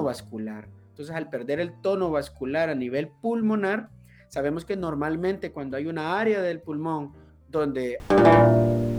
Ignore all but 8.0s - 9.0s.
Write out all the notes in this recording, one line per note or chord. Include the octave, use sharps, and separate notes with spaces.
G2
A#2
E3
A#2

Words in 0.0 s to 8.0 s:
vascular. Entonces, al perder el tono vascular a nivel pulmonar, sabemos que normalmente cuando hay una área del pulmón donde